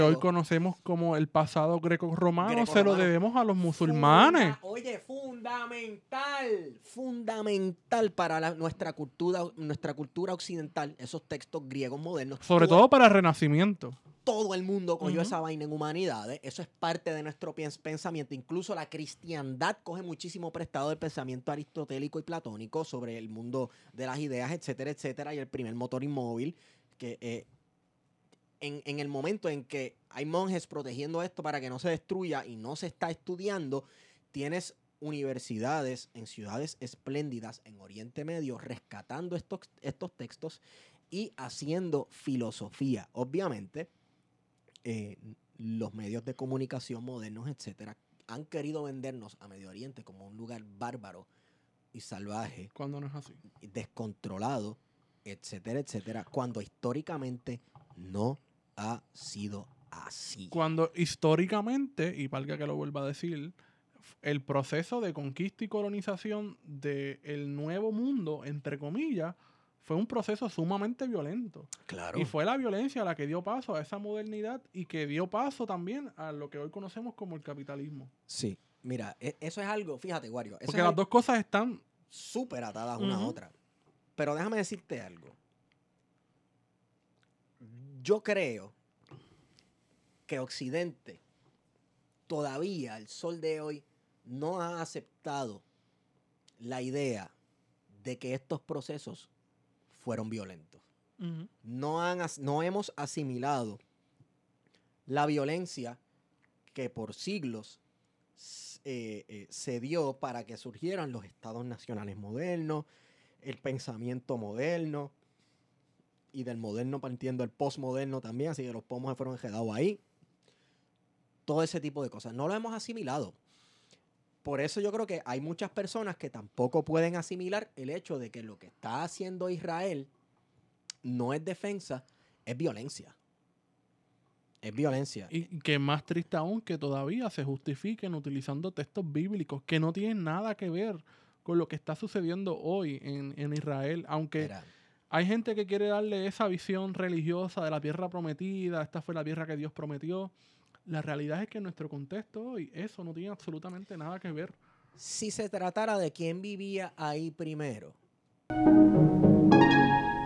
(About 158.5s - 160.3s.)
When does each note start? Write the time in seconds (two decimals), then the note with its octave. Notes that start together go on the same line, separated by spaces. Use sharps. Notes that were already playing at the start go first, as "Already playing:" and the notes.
Already playing: B2 D#4 F#5
158.66 B2 G#3 D#4
158.95 G#2 D#3 F#3
159.23 G#2 D#3 F#3
159.51 C#3 E3 A#3 C#4 G#5
159.61 A#5
159.71 G#5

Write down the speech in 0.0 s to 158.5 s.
hoy conocemos como el pasado greco-romano se lo debemos a los musulmanes. Funda- oye, fundamental, fundamental para la- nuestra cultura, nuestra cultura occidental, esos textos griegos modernos. Sobre todo para el Renacimiento. Todo el mundo cogió esa vaina en humanidades. Eso es parte de nuestro pensamiento. Incluso la cristiandad coge muchísimo prestado del pensamiento aristotélico y platónico sobre el mundo de las ideas, etcétera, etcétera. Y el primer motor inmóvil que eh, en, en el momento en que hay monjes protegiendo esto para que no se destruya y no se está estudiando, tienes universidades en ciudades espléndidas en Oriente Medio rescatando estos, estos textos y haciendo filosofía. Obviamente, eh, los medios de comunicación modernos, etcétera, han querido vendernos a Medio Oriente como un lugar bárbaro y salvaje Cuando no es así. descontrolado, etcétera, etcétera, cuando históricamente no ha sido así. Cuando históricamente, y valga que lo vuelva a decir, el proceso de conquista y colonización del nuevo mundo, entre comillas, fue un proceso sumamente violento. Claro. Y fue la violencia la que dio paso a esa modernidad y que dio paso también a lo que hoy conocemos como el capitalismo. Sí. Mira, e- eso es algo, fíjate, Wario, eso Porque es las algo dos cosas están súper atadas una a otra. Pero déjame decirte algo. Yo creo que Occidente todavía, el sol de hoy, no ha aceptado la idea de que estos procesos fueron violentos. no, han, no hemos asimilado la violencia que por siglos eh, eh, se dio para que surgieran los estados nacionales modernos, el pensamiento moderno, y del moderno partiendo el postmoderno también, así que los pomos se fueron enredados ahí. Todo ese tipo de cosas. No lo hemos asimilado. Por eso yo creo que hay muchas personas que tampoco pueden asimilar el hecho de que lo que está haciendo Israel no es defensa, es violencia. Es violencia. Y que más triste aún que todavía se justifiquen utilizando textos bíblicos que no tienen nada que ver con lo que está sucediendo hoy en, en Israel. Aunque hay gente que quiere darle esa visión religiosa de la tierra prometida, esta fue la tierra que Dios prometió. La realidad es que en nuestro contexto hoy eso no tiene absolutamente nada que ver. Si se tratara de quién vivía ahí primero,